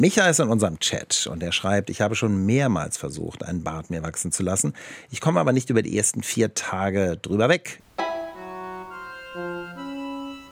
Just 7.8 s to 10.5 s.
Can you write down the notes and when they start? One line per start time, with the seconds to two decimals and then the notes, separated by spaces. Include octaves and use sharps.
7.98 E4 G#5 B5
8.34 F#3 F#4
8.91 C5 F6
9.35 F3
9.77 C#4 B5 E6